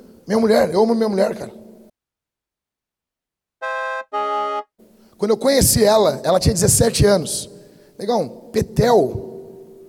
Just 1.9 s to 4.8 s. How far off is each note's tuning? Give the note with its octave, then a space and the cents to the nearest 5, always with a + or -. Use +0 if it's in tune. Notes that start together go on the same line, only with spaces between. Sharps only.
C5 +0 E5 -25 G#5 -35
C#4 +5 G#4 +0 D#5 +0